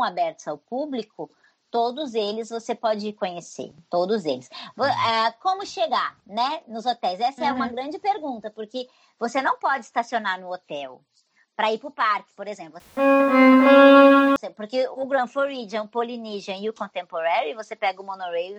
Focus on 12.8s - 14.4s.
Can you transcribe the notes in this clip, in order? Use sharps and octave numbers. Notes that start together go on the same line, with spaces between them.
C#4
C4
C#4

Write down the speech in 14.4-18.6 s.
Você, porque o Grand Floridian, o Polynesian e o Contemporary, você pega o monorail e